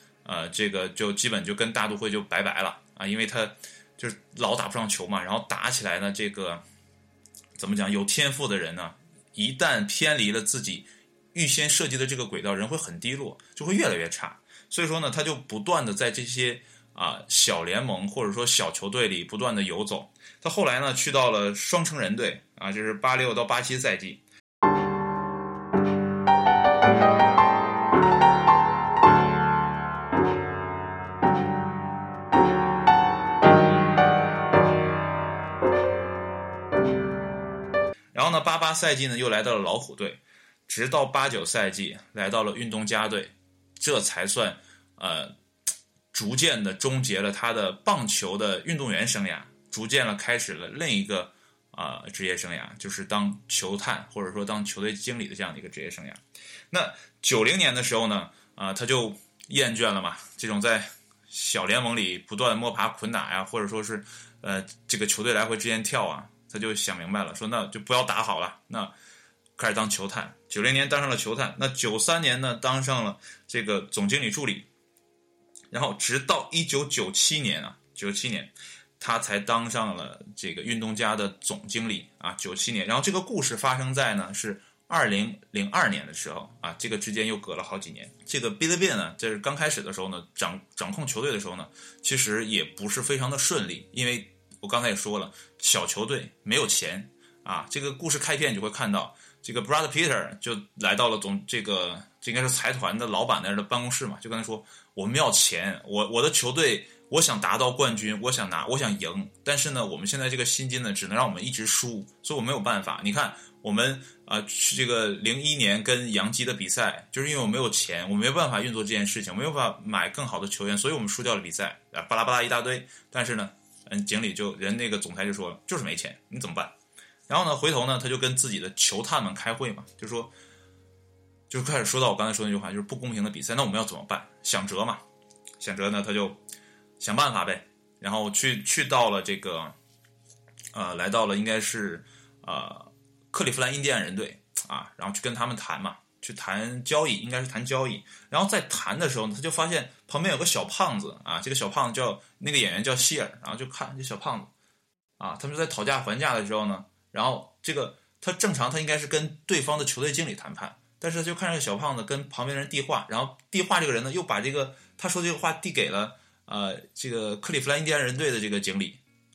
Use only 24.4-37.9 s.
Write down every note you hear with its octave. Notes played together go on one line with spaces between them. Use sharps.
D#2 D3 G3 A5 C6
G2 D3 G3
G5 A#5
F#5 A5
D5 F#5
A2 D5 F#5
G3
D#5 G5
G5 A#5
A5 C6
D2 D3 F#3 C6
A#5
A5
G5 A#5
A5 C6
A#5
D2 D3 F#3 A5 C6
F#2 D3 F#3
G2 D3 F#3 G5 A#5
D#2 D3 F#3 G5 A#5
F#5 A5
G2 D#3 F#3 D#5 G5
D5 F#5
F#2 D#3 F#3 D5
F#2 F#3 C5
D5
C5
D2 C3 G3 D5
D5